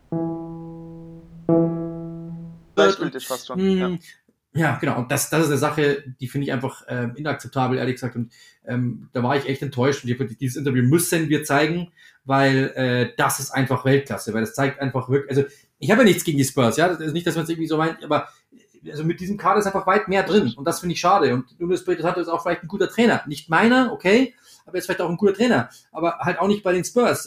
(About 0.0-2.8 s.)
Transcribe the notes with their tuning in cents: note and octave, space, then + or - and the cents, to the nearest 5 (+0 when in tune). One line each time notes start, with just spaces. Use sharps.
E3 +5
E3 +15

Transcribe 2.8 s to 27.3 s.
Gleichgültig fast schon. Mh, ja. Ja, genau. Und das, das ist eine Sache, die finde ich einfach ähm, inakzeptabel, ehrlich gesagt. Und ähm, da war ich echt enttäuscht. Und ich, dieses Interview müssen wir zeigen, weil äh, das ist einfach Weltklasse, weil das zeigt einfach wirklich. Also ich habe ja nichts gegen die Spurs, ja. Das ist nicht, dass man es irgendwie so meint, aber also mit diesem Kader ist einfach weit mehr drin. Und das finde ich schade. Und Nuno Espirito Santo ist auch vielleicht ein guter Trainer. Nicht meiner, okay, aber ist vielleicht auch ein guter Trainer. Aber halt auch nicht bei den Spurs.